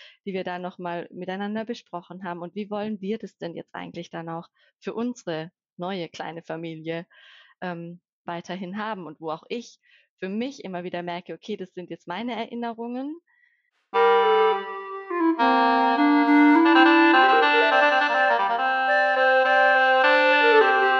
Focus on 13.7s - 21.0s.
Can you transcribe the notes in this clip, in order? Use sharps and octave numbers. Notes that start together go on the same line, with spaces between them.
G3 A#4
A4
G4
F4
E4
A#3 C4
A#3 D4
D4
E4
D4
C4
D4
C4 F4
G4
C4 A#4
D4
A#4
E5
C4 D5
D4
C4
D4
A#3
C4
A#3
G3
A#3
C4
D5
C4 C5
C4 D5
C5
D4
D5
A#4
A4
C4 G4
G4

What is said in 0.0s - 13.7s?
die wir da nochmal miteinander besprochen haben. Und wie wollen wir das denn jetzt eigentlich dann auch für unsere neue kleine Familie ähm, weiterhin haben? Und wo auch ich für mich immer wieder merke, okay, das sind jetzt meine Erinnerungen.